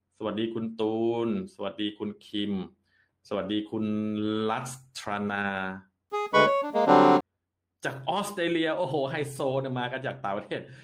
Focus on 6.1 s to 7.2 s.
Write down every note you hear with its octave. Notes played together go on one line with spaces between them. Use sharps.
G#4
D2 G#3 B4 B5 C#6
C#5
D4
G#3 A#3
D3 F#3 G3 C4 D4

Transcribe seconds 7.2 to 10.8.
จากออสเตรเลีย โอ้โหไฮโซเนี่ยมากันจากต่างประเทศ